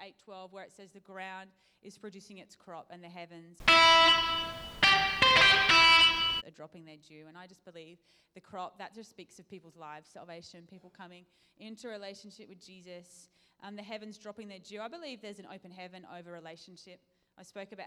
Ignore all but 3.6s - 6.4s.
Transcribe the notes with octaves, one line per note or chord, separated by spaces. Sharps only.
E4
G4
C5
E4
G4
E4